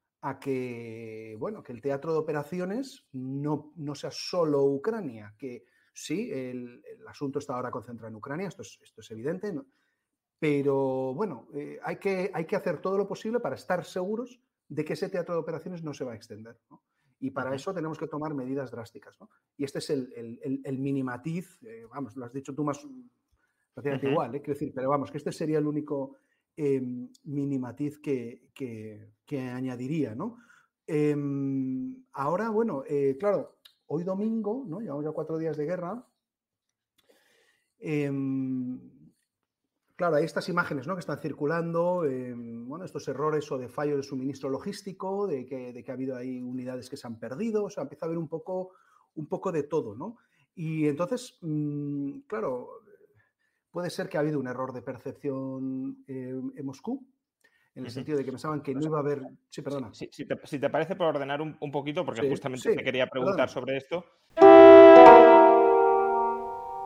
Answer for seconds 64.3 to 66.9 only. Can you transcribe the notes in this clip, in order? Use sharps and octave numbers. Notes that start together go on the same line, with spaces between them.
E4 G4
B3
A#3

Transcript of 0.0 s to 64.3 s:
a que, bueno, que el teatro de operaciones no, no sea solo Ucrania, que sí, el, asunto está ahora concentrado en Ucrania, esto es, esto es evidente, pero bueno, eh, hay, que, hay que hacer todo lo posible para estar seguros de que ese teatro de operaciones no se va a extender. ¿no? Y para eso tenemos que tomar medidas drásticas. ¿no? Y este es el, el, minimatiz, eh, vamos, lo has dicho tú más prácticamente igual, ¿eh? quiero decir, pero vamos, que este sería el único em, minimatiz que, que, añadiría. ¿no? Em, ahora, bueno, eh, claro, hoy domingo, ¿no? llevamos ya cuatro días de guerra. Em, Claro, hay estas imágenes ¿no? que están circulando, eh, bueno, estos errores o de fallo de suministro logístico, de que, de que, ha habido ahí unidades que se han perdido, o sea, empieza a haber un poco, un poco de todo, ¿no? Y entonces, mm, claro, puede ser que ha habido un error de percepción eh, en Moscú, en el sentido de que pensaban que no iba a haber... Sí, perdona. si, te, parece, por ordenar un, poquito, porque justamente te quería preguntar sobre esto.